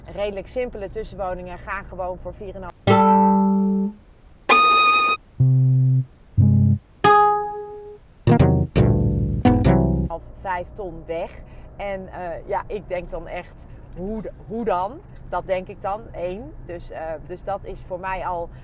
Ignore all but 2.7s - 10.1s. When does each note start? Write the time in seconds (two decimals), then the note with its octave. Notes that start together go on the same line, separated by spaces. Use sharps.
2.87 G3 A4
4.50 D#6
5.40 C3
6.38 G2 C3 G#3
7.04 G#4
8.27 A#2 D#3 A#3
8.39 E2 C3 D#3 F#3
8.76 A1 D2 G2 A#2
9.45 E1 G#2 B3
9.64 C2 C3 E3 F#3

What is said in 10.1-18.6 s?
5 ton weg. En ja, ik denk dan echt hoe, hoe dan? Dat denk ik dan, één. Dus, uh, dus dat is voor mij al